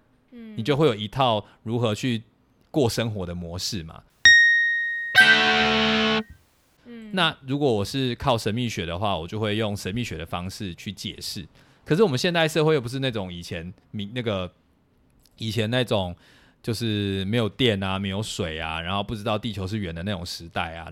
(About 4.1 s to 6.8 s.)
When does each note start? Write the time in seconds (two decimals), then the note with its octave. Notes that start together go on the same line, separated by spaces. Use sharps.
4.25 A#6
5.16 A3 F#5 G6 B6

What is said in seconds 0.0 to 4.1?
嗯你就会有一套如何去过生活的模式嘛。